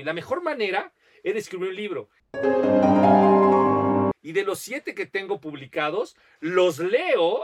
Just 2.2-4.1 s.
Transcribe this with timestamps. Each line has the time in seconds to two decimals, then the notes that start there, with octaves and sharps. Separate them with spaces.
2.34 C#5
2.43 C4 G#4 C5
2.63 G2 C5 D#5
2.82 G2 D#5 G5
2.96 A#5
3.03 G3 F5 G#5
3.22 G3 G#5 C6
3.42 C4 G#5 C6
3.52 A#5 C#6
3.62 G#1
3.82 G2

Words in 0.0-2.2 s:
Y la mejor manera era escribir un libro.